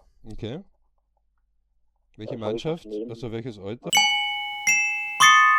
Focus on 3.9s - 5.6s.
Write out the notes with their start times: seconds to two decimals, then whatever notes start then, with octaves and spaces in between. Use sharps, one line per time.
3.93 G#5 C#7 F#7
4.67 C7 E7
5.20 C6 C#6 D#6 A6 C7 C#7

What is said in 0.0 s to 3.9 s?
Okay. Welche also Mannschaft? Also welches Alter?